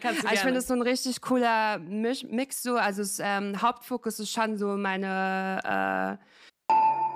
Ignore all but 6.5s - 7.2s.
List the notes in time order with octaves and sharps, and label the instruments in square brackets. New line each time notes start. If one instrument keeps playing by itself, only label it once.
[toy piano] A5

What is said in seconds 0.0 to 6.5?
Man, ich finde es so ein richtig cooler Mix, so, also das ähm, Hauptfokus ist schon so meine, äh,